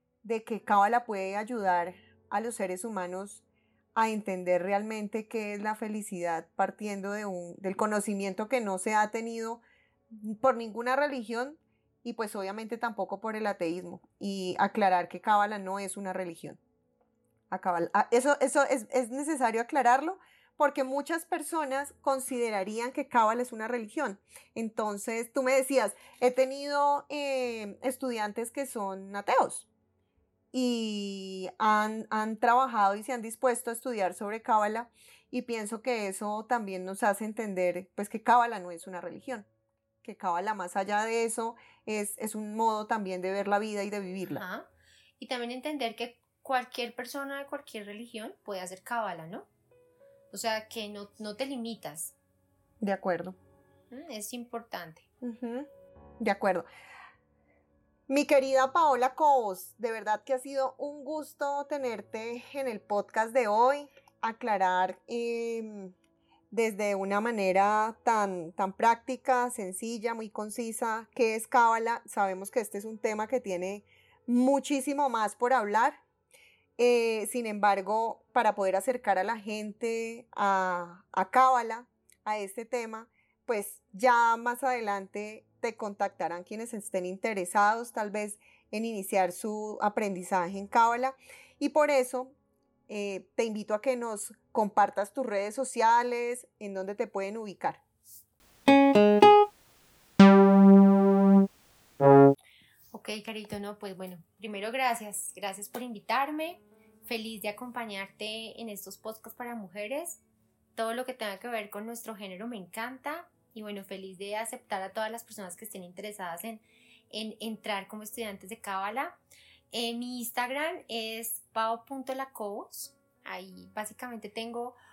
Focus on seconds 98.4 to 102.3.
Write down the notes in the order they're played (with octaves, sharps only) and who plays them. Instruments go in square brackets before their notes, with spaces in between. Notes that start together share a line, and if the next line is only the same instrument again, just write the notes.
[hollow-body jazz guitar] C#4
G#3
G#4
[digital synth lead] G3
[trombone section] C#3